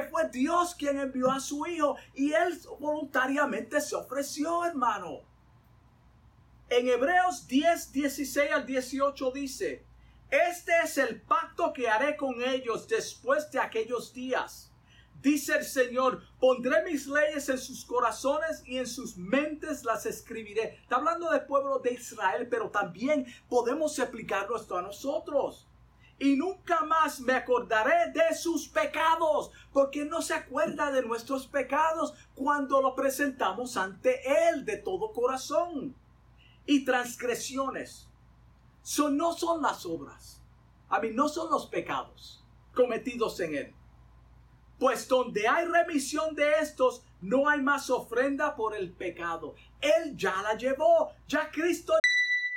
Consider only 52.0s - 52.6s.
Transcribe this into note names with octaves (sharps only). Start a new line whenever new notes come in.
B6